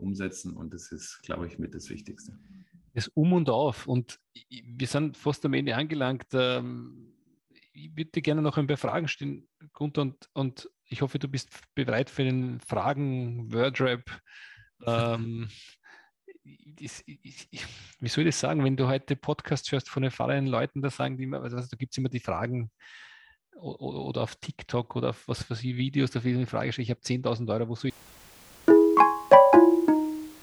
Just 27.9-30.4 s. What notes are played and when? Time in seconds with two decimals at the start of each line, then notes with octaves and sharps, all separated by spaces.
28.68 E4 G#4
28.97 G#5 C6 C#6
29.32 C#5 D5 G5 B5
29.53 E4 F4 G#5
29.88 D#4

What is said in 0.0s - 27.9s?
umsetzen und das ist, glaube ich, mit das Wichtigste. Das Um und Auf und wir sind fast am Ende angelangt. Ähm, ich würde gerne noch ein paar Fragen stellen, Gunther, und, und ich hoffe, du bist bereit für den Fragen-Wordrap ähm, ich, ich, wie soll ich das sagen, wenn du heute Podcasts hörst von erfahrenen Leuten, da sagen die immer, also da gibt es immer die Fragen, oder auf TikTok oder auf was für sie Videos, da wird eine Frage stellen, ich habe 10.000 Euro, wo soll